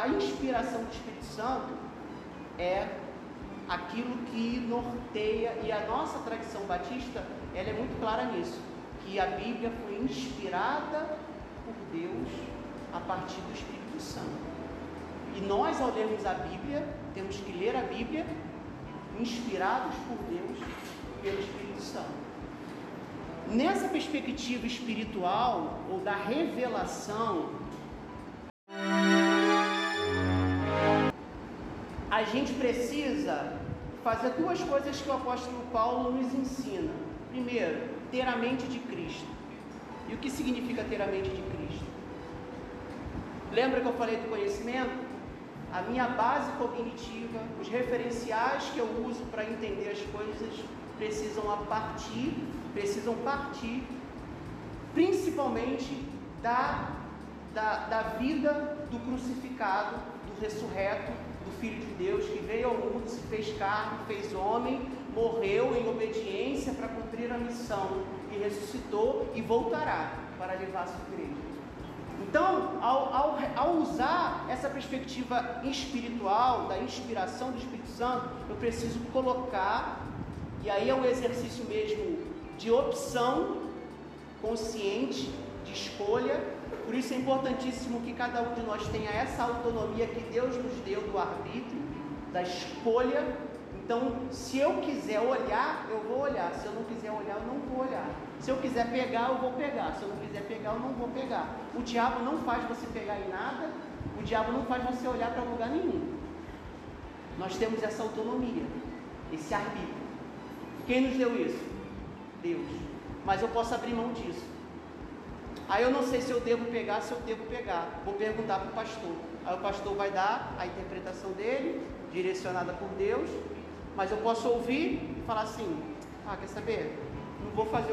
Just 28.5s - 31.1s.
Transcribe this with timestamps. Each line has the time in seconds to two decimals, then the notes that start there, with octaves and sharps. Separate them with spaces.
28.67 G3 E4 F#6 A#6
29.22 G#4 G#5 D6
29.54 A6
29.92 F#2
30.53 D#3 G#3 C4 D#4 G#4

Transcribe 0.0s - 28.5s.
a inspiração do Espírito Santo é aquilo que norteia, e a nossa tradição batista, ela é muito clara nisso, que a Bíblia foi inspirada por Deus a partir do Espírito Santo. E nós, ao lermos a Bíblia, temos que ler a Bíblia inspirados por Deus pelo Espírito Santo. Nessa perspectiva espiritual ou da revelação,